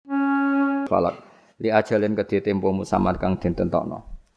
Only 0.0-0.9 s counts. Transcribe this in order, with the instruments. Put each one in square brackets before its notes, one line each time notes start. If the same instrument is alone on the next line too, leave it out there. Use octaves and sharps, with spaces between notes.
[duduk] C#4